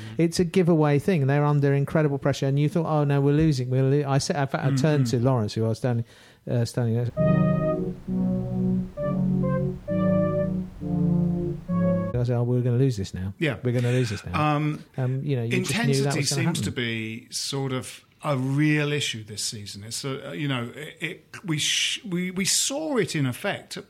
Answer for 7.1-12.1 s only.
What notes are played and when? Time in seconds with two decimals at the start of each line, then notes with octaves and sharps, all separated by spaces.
7.16 F2 C3 D#3 F#3 D#5
8.07 C#2 B2 F#3
8.97 D2 C#3 F#3 D5
9.43 C5
9.87 G#2 D#3 F#3 D5
10.78 F#2 D3 F3
11.68 G#2 F3 C#5